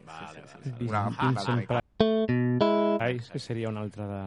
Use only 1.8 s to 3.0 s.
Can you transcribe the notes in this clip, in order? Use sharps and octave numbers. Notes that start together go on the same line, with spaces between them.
A3
B2
G#3 E4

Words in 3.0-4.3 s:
Price, que seria un altre de...